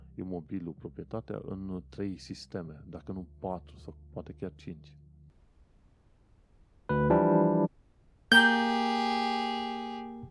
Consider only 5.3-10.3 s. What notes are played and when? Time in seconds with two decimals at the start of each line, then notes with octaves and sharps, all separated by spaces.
6.89 D2 B4
7.10 E3 F3 G3 D4 E4
8.32 A#3 G4 G#4 A#4 A#5 G6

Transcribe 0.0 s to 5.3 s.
imobilul, proprietatea în trei sisteme, dacă nu patru sau poate chiar cinci.